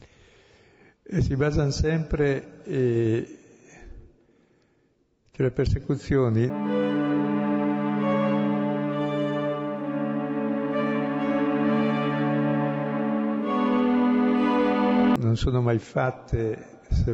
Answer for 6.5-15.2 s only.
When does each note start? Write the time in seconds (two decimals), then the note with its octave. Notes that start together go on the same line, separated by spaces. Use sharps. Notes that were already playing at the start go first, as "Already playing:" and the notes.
Already playing: D3 G#3 D4
6.66 B4
8.01 C#5
8.92 D5
9.83 D3 A3 C#4
10.73 D5
11.19 C#5
11.64 D5
13.45 G#3 B3 D4 C#5
14.36 B4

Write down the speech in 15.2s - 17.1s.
non sono mai fatte, se